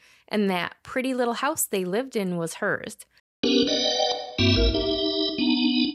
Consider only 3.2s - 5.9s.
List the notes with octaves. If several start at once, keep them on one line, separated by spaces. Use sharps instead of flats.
B3 C#4 D4 G4 A#4 B4
B4 D5 D#5 F#5 G5
G2 A#3 C4 E4 F#4 E5
A1 E4 A#4 E5
D#4 G4 E5
B3 D4 D#4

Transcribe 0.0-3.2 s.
and that pretty little house they lived in was hers.